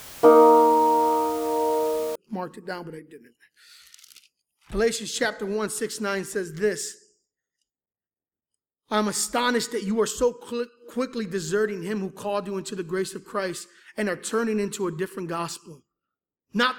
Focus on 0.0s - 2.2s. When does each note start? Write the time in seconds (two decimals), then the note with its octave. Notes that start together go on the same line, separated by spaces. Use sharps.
0.23 A#3 D#4